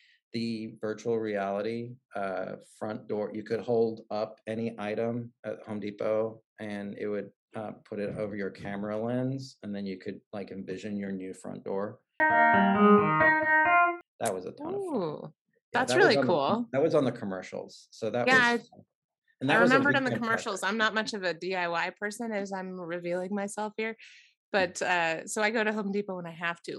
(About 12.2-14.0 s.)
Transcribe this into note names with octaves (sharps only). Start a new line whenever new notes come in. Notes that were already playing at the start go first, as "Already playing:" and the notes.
Already playing: D#4
A#3
G3
G#3
D#3
D#4
D#4
F4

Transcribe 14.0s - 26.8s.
That was a ton of fun. Yeah, that's that really on the cool. that was on the commercials, so that Yeah, was. And I remembered on the commercials. project. I'm not much of a DIY person as I'm revealing myself here. But uh, so I go to Home Depot when I have to.